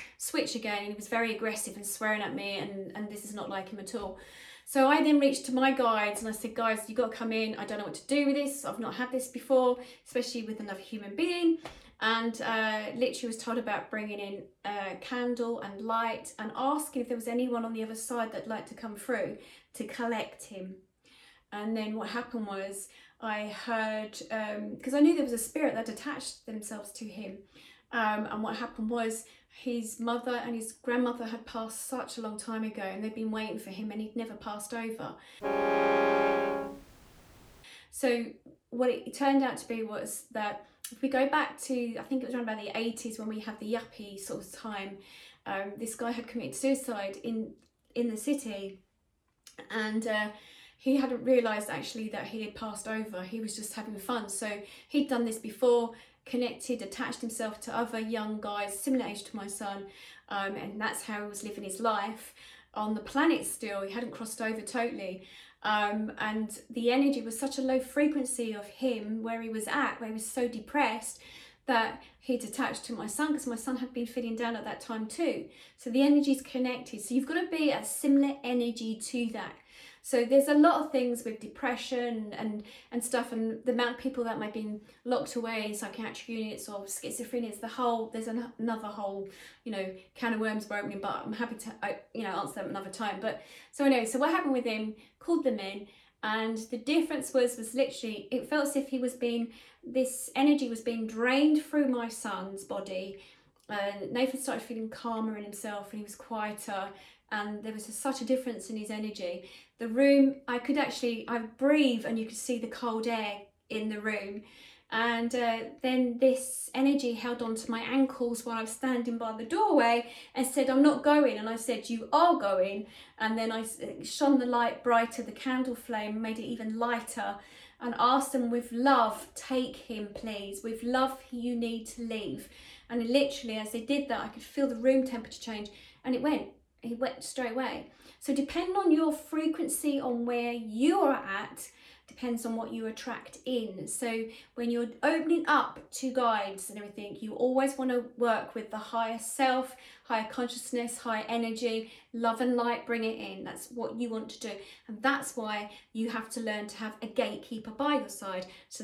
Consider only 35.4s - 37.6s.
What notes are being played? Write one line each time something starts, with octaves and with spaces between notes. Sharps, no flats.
F3 G3 G#3 C#4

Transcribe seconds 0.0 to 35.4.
switch again and he was very aggressive and swearing at me and, and this is not like him at all. So I then reached to my guides and I said, guys, you've got to come in. I don't know what to do with this. I've not had this before, especially with another human being. And uh, literally was told about bringing in a candle and light and asking if there was anyone on the other side that'd like to come through to collect him. And then what happened was I heard, because um, I knew there was a spirit that attached themselves to him. Um, and what happened was his mother and his grandmother had passed such a long time ago and they'd been waiting for him and he'd never passed over.